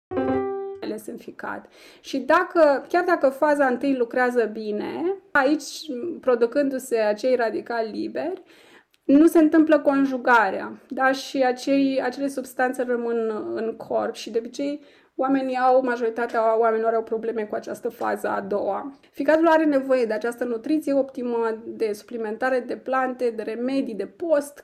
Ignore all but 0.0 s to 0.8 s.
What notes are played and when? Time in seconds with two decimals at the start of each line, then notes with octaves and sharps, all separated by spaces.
0.11 F#4
0.17 C4
0.22 G4
0.28 C4
0.33 G4